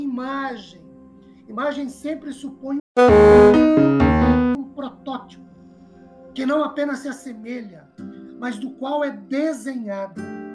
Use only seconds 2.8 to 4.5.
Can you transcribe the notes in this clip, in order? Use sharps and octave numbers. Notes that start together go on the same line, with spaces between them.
B3
D#2 G#3
B3
D#4
C#3
D#2
B3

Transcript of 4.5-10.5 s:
um protótipo, que não apenas se assemelha, mas do qual é desenhado.